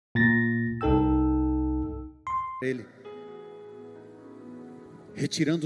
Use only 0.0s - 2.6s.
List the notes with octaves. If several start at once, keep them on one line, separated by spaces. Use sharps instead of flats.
A#2 A6 A#6
C2 D#4 A4 G5 E6
C6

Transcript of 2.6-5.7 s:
ele, retirando